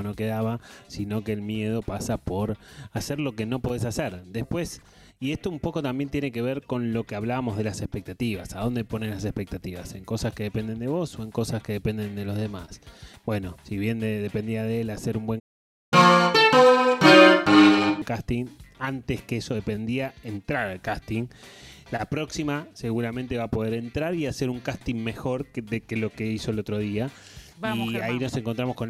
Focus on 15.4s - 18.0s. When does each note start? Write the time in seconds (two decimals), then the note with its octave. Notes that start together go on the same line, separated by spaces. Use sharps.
15.93 F3 A#3
16.34 A4
16.53 B3
17.01 F#3 D#4 F4
17.46 G2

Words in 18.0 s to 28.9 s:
casting, antes que eso dependía entrar al casting. La próxima seguramente va a poder entrar y hacer un casting mejor que, de que lo que hizo el otro día. Vamos, y Germán. ahí nos encontramos con